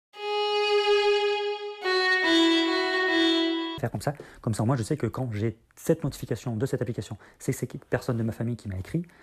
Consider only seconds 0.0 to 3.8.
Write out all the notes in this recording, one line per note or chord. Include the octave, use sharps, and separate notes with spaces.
G#4
F#4
E4
F#4
E4